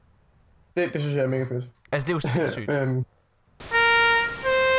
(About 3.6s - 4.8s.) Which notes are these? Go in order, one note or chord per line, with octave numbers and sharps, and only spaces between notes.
A#4
C5